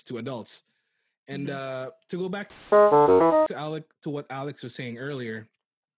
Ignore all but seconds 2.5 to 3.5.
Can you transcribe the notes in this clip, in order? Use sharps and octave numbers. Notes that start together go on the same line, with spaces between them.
G#3
D3
F#2
E3
D#4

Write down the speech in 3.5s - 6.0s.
to Alec to what Alex was saying earlier,